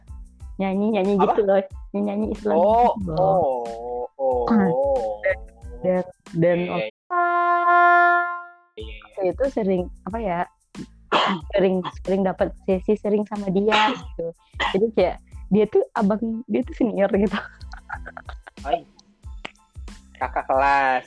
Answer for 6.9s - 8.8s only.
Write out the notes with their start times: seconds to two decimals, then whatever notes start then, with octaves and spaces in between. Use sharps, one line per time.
7.12 F4
7.66 F4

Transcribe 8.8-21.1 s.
iya, iya. itu sering apa ya sering sering dapat sesi sering sama dia gitu jadi kayak dia tuh abang dia tuh senior gitu Kakak kelas.